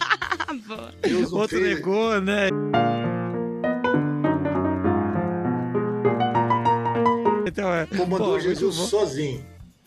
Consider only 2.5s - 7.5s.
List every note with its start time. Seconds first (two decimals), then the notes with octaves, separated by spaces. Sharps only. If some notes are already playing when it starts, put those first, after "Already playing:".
Already playing: D3 G#3
2.73 A#2 F5
3.04 F3
3.34 A#3
3.64 B3 D#5
3.84 B4
3.94 D3
4.24 F#2 D#4
4.45 D4
4.55 F#2
4.64 D#4
4.84 G#2 F4
5.15 F3
5.45 B2
5.75 G#3
6.05 A#2 G#4
6.20 F#5
6.34 A#2 A#5
6.50 B5
6.65 A#3 A#5
6.85 A#5
6.95 A#3
7.06 B5
7.25 G#3 A#5